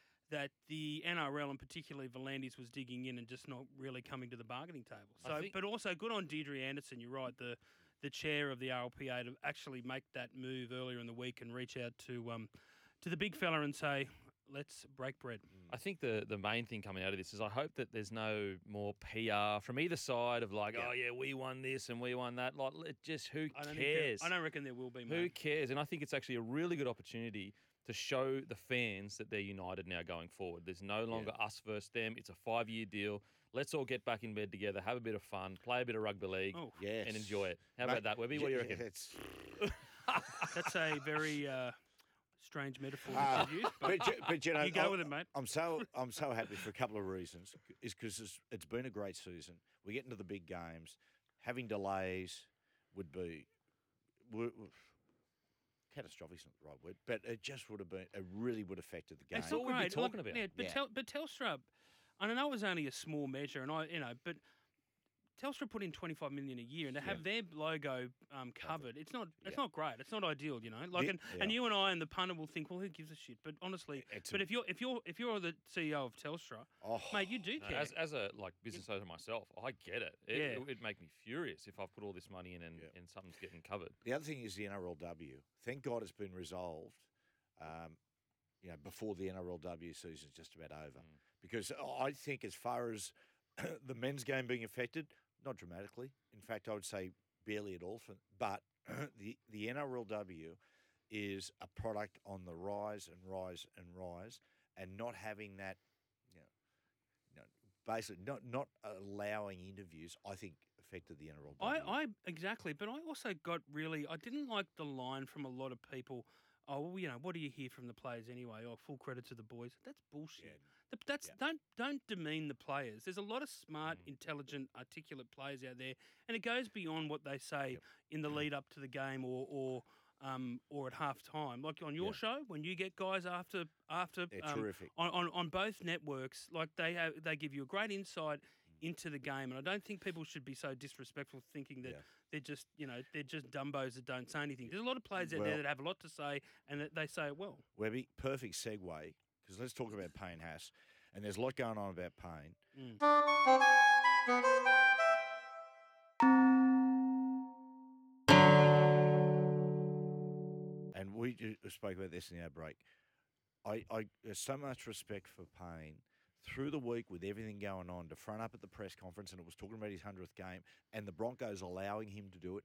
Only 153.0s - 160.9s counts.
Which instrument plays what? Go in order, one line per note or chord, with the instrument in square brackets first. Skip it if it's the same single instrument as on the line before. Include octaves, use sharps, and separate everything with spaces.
[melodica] D4
C#6
C4
G#5
B5
B3
C5
G5
E5
[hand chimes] C4 A#5
[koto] D3 F#3